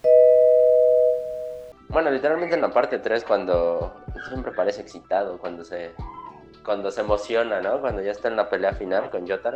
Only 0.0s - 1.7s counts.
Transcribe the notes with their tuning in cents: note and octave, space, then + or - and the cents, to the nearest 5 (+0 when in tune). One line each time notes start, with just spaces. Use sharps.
B4 +0 D#5 +10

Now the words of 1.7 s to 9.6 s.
Bueno, literalmente en la parte 3 cuando siempre parece excitado, cuando se cuando se emociona, ¿no? Cuando ya está en la pelea final con Yotaro.